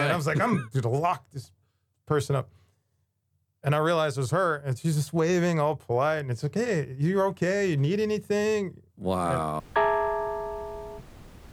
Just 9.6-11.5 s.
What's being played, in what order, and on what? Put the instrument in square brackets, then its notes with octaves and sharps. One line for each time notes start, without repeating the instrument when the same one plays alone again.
[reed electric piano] G#4 E5 A5 A#5 D6 G#6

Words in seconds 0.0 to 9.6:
Right. I was like, I'm going to lock this person up. And I realized it was her. And she's just waving all polite. And it's like, hey, you're okay? You need anything? Wow.